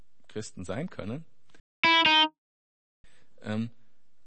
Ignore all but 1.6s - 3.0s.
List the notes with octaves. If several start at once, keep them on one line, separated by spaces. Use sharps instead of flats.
E4
D#4